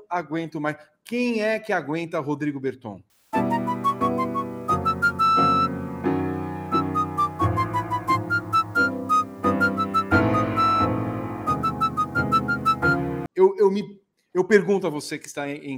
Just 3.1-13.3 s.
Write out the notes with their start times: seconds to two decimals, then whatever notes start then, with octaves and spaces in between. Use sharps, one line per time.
3.33 B2 G3 B3 E4 A5
3.51 A#5
3.67 B5
3.84 C#6
4.01 B2 G3 B3 E4 C#6
4.18 C6
4.35 C#6
4.68 F2 C#3 F#3 A#3 C#4 D#6
4.85 E6
5.02 F6
5.19 E6
5.36 F2 C#3 F#3 A#3 C#4
6.04 F#2 D#3 F#3
6.72 F#2 D#3 F#3 E6
6.95 D#6
7.18 D6
7.39 A1 G#2 F3 C#6
7.57 C6
7.74 B5
7.91 B5
8.08 A1 G#2 F3 C6
8.30 F6
8.53 E6
8.75 G2 E3 G3 C4 F6
9.10 D#6
9.43 G2 E3 G3 C4 D#6
9.61 F6
9.78 E6
9.94 E6
10.11 A#1 G#2 E3 A3 C4 F6
10.34 D#6
10.57 E6
10.78 A#1 G#2 E3 A3 C4
11.47 E2 C3 D#3 G#3 B3 D#6
11.63 E6
11.81 E6
11.97 D#6
12.15 E2 C3 D#3 G#3 B3 F6
12.32 E6
12.48 F6
12.66 E6
12.82 D#2 C#3 F3 F6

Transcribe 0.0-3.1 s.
aguento mais. Quem é que aguenta Rodrigo Berton?